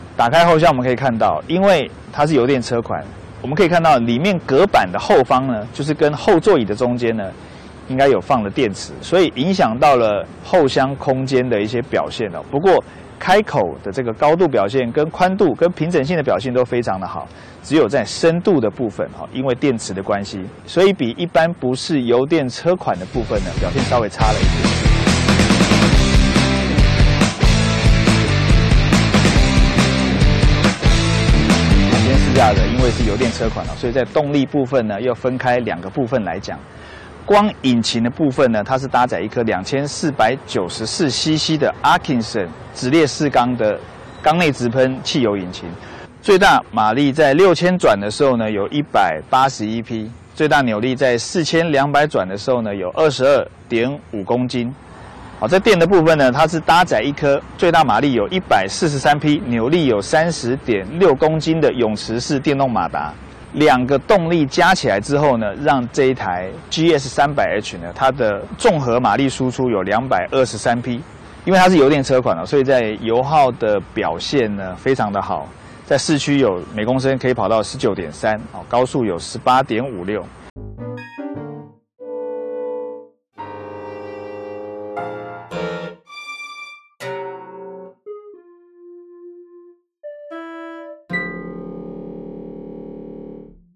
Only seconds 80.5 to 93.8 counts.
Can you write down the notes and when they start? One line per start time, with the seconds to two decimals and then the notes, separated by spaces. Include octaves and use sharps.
80.56 G#1
80.78 A#2 B3 D4
80.97 A#5 G#6 D#7
81.18 C#4 D4 G4
81.34 A2 D3 A#3
82.01 A#2 A3 D4 B4
83.38 G1 G#2 G4 A#5
84.97 F2 A#2 F5
85.51 F2 E3 A#3 A4 A#4
86.09 D6
87.00 A2 C3 F#3 A#5
88.06 G#4
88.34 F4
90.03 D5
90.31 E4
91.09 D1 F3 B6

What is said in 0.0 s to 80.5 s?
打开后箱我们可以看到，因为它是油电车款，我们可以看到里面隔板的后方呢，就是跟后座椅的中间呢，应该有放了电池，所以影响到了后箱空间的一些表现哦。不过开口的这个高度表现、跟宽度、跟平整性的表现都非常的好，只有在深度的部分哈，因为电池的关系，所以比一般不是油电车款的部分呢，表现稍微差了一点。今天试驾的，因为是油电车款了，所以在动力部分呢，要分开两个部分来讲。光引擎的部分呢，它是搭载一颗两千四百九十四 CC 的 Arkinson 直列四缸的 缸内直喷汽油引擎，最大马力在六千转的时候呢，有一百八十一匹，最大扭力在四千两百转的时候呢，有二十二点五公斤。好，在电的部分呢，它是搭载一颗最大马力有一百四十三匹，扭力有三十点六公斤的永磁式电动马达。两个动力加起来之后呢，让这一台 GS 三百 H 呢，它的综合马力输出有两百二十三匹。因为它是油电车款了，所以在油耗的表现呢非常的好，在市区有每公升可以跑到十九点三，哦，高速有十八点五六，